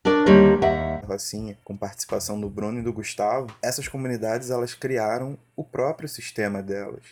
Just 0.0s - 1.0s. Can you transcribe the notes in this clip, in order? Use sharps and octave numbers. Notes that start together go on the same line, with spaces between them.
D4 A#4 C#5 D5
D2 D#3 G3 A#3 C5 C#5
D#2 E5 F#5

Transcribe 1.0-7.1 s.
Rocinha, com participação do Bruno e do Gustavo. Essas comunidades elas criaram o próprio sistema delas.